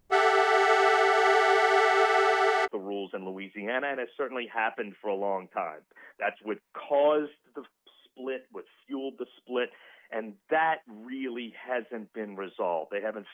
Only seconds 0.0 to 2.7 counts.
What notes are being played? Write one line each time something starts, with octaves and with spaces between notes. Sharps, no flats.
G4 A4 E5 F#5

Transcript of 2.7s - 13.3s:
the rules in Louisiana and has certainly happened for a long time. That's what caused the split, what fueled the split, and that really hasn't been resolved. They haven't